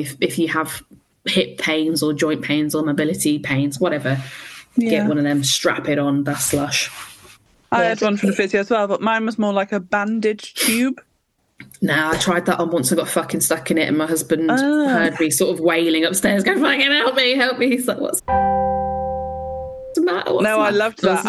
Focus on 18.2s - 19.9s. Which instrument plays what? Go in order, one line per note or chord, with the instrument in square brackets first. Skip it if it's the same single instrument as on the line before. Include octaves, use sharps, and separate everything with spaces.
[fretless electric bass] D#2 G3 [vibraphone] C5 [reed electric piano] G5 B5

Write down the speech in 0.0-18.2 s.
If if you have hip pains or joint pains or mobility pains, whatever, Yeah. get one of them, strap it on. That's lush. I Yeah, had one from the physio as well, but mine was more like a bandage tube. Now I tried that on once. I got fucking stuck in it, and my husband Ah. heard me sort of wailing upstairs, going, "Fucking help me, help me!" He's like, "What's